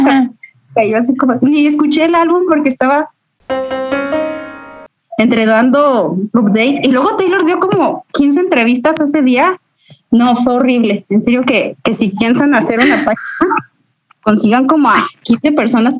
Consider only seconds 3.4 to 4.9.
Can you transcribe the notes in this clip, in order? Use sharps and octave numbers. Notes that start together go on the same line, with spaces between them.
C4
C4
C#4
D#4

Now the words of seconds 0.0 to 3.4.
ni escuché el álbum porque estaba